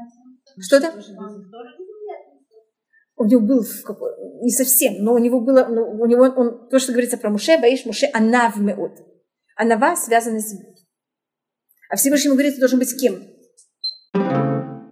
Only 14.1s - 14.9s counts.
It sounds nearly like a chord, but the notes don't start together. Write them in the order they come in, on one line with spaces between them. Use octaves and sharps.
G3 C4 E3 C#3 A3